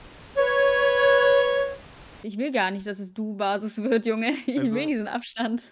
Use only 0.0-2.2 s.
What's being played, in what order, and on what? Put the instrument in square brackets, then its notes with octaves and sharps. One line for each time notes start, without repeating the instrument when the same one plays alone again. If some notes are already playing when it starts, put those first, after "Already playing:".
[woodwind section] B4 C#5